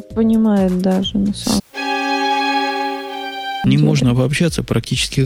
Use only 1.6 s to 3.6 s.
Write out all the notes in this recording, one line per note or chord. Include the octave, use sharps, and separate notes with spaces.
C#4 G4 G#5
G5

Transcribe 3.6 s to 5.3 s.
ним деле. можно пообщаться практически